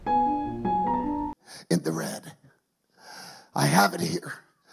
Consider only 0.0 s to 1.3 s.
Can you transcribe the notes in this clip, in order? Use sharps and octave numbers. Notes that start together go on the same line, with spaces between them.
B3 G#5
D4
A#2
F#3 G#5
B3 A#5
A5
D4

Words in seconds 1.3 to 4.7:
in the red. I have it here